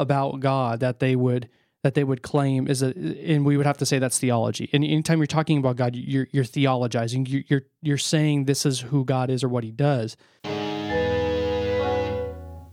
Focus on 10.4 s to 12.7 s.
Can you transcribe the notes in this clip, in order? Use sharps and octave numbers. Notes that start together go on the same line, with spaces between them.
G#2 D3 G#3
E2 B4 G#5 A6
C#4 F#4